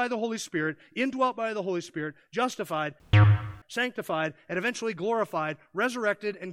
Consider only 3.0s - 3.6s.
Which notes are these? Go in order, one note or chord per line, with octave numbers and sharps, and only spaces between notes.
G#2